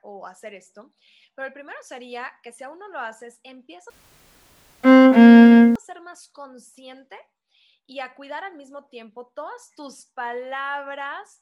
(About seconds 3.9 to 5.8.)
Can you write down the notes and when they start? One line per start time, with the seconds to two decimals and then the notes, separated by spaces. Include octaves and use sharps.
4.85 C4
5.14 A#3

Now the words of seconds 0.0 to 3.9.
o hacer esto, pero el primero sería que si aún no lo haces, empieza